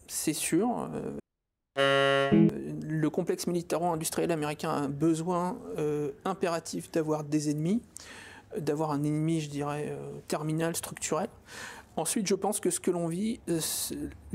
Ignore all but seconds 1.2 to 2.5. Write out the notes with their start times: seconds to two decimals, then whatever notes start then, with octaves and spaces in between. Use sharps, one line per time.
1.78 C#3
2.32 E3 G#3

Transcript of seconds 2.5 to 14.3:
le complexe militaro-industriel américain a un besoin impératif d'avoir des ennemis d'avoir un ennemi, je dirais, euh, terminal, structurel. Ensuite, je pense que ce que l'on vit, euh,